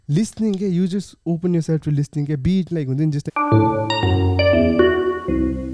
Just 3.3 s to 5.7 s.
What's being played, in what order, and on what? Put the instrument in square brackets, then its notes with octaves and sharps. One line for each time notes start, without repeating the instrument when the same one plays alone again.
[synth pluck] D4
A2
A#5
F#2
D5
E2
F#4
C2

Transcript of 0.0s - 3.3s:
listening के you just open yourself to listening के be it like हुन्छ नि just